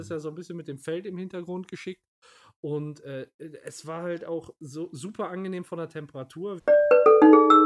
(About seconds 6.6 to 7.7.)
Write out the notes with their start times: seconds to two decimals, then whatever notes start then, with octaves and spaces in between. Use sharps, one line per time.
6.68 D5
6.91 B4
7.06 A4
7.22 D#4
7.33 G#4
7.50 E6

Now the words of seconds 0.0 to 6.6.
das ja so ein bisschen mit dem Feld im Hintergrund geschickt. Und äh, es war halt auch so super angenehm von der Temperatur.